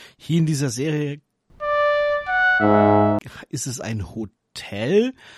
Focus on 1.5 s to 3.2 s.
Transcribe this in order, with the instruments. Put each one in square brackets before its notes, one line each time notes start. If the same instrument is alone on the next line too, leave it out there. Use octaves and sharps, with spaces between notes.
[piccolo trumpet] D5
F#5
[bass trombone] G#2 [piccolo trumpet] E5